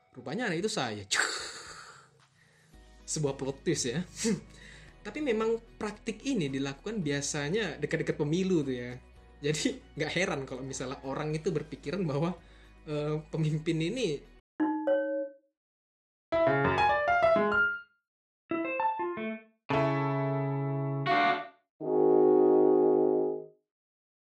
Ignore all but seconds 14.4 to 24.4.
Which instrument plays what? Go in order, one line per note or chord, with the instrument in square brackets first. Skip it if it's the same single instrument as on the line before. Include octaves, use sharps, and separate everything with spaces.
[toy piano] D#4
C#5
[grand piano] E4
C#3
F#2
G#5
D5
F5
E5
G#3
F6
[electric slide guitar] E4
C5
A5
F4
A3
[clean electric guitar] C#3 [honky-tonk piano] E4 A4
[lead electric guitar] D4 F#4 [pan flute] F5
[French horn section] D#3 C4 D#4 F#4 G#4 D#5